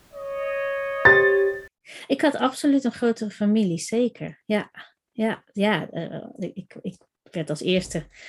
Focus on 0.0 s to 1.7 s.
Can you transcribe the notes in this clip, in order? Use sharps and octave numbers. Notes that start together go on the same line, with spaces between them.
C#5 D#5
G4 C5 A6